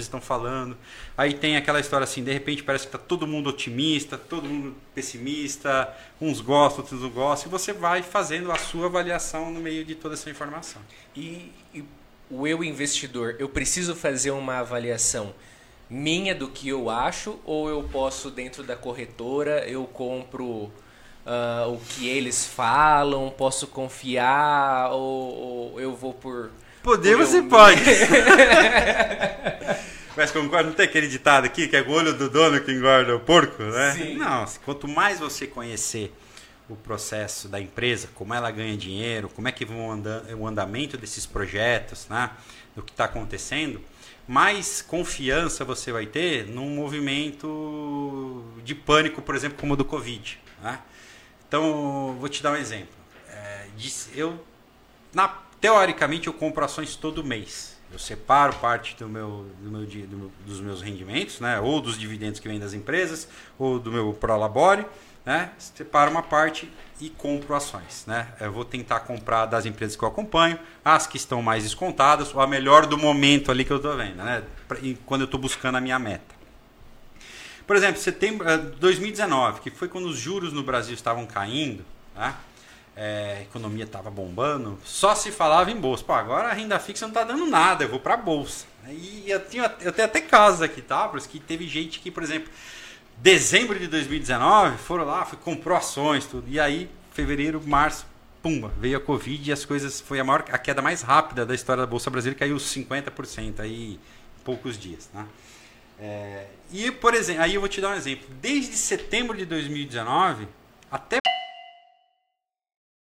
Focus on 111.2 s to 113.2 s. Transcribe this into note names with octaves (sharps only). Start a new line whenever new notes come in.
F5 F#5 F7 F#7